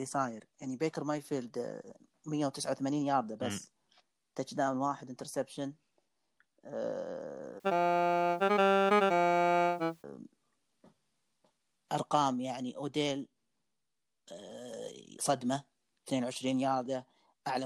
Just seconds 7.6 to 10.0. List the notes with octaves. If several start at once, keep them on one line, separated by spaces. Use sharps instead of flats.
G3
F3
G3
G#3
G3
G#3
G3
F3
E3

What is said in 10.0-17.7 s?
أرقام يعني أوديل آه، صدمة. 22 ياردة أعلى